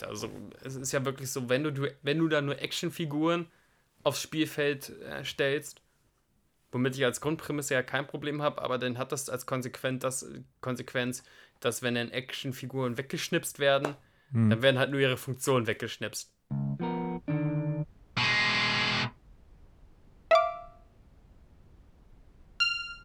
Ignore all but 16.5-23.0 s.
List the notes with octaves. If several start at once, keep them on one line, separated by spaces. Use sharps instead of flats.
C#2
F3 B3 A#4
D3 D#3 D4
B2 G#3
E5 F5 D6
F6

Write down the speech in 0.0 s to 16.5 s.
Also, es ist ja wirklich so, wenn du, wenn du da nur Actionfiguren aufs Spielfeld äh, stellst, womit ich als Grundprämisse ja kein Problem habe, aber dann hat das als Konsequenz, das, Konsequenz dass wenn dann Actionfiguren weggeschnipst werden, dann werden halt nur ihre Funktionen weggeschnipst.